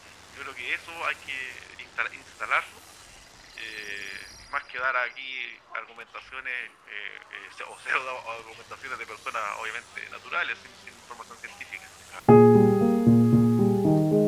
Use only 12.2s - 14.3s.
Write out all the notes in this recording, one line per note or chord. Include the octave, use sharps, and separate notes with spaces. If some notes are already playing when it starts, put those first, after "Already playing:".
A#2 G#4
G3
A#3
A#2
A#2
G3
D#3
G#3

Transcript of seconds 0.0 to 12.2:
yo creo que eso hay que instalarlo, eh, más que dar aquí argumentaciones eh, eh, o pseudo argumentaciones de personas obviamente naturales, sin, información científica.